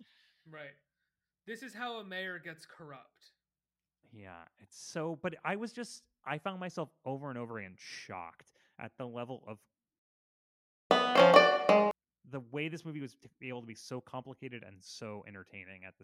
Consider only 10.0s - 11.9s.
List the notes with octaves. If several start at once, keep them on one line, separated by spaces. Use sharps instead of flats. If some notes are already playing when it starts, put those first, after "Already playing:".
B3
F3 C#4 C5
F#4 D5
G#3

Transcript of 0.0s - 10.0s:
Right. This is how a mayor gets corrupt. Yeah, it's so. But I was just, I found myself over and over again shocked at the level of